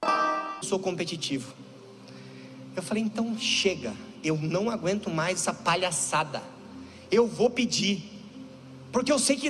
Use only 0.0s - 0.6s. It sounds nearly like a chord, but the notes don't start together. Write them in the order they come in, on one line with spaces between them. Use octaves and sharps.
E5 D#4 G4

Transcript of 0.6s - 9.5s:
sou competitivo. Eu falei, então chega, eu não aguento mais essa palhaçada. Eu vou pedir, porque eu sei que